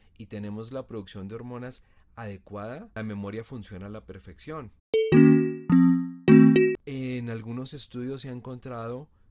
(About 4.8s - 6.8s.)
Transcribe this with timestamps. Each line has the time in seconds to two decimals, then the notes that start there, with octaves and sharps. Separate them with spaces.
4.94 A4
5.12 D#3 A#3 C#4 F#4
5.70 F3 C4
6.28 D#3 A3 C4 F#4
6.56 F#4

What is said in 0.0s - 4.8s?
y tenemos la producción de hormonas adecuada, la memoria funciona a la perfección.